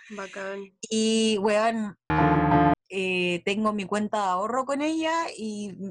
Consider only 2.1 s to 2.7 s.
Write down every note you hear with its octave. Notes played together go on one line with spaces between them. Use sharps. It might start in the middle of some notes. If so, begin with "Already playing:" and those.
Already playing: D#2
D3 F3
D#2
D3 F3